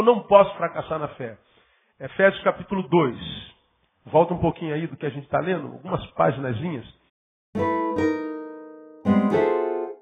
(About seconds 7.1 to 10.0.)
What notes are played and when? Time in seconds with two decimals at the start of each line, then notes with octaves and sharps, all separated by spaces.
7.55 A3 E4 B4
7.96 D#4 A#4
9.05 G3 G#3 B3 C4
9.31 F4 F#4 G#4 A4 C5 E5